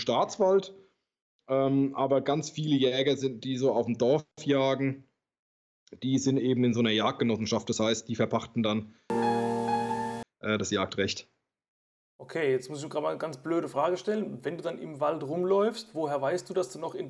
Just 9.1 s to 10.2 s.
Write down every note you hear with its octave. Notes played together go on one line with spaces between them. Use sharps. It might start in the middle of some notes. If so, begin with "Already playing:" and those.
Already playing: A#2 G3 A#3 A5
G#5
G#5
A5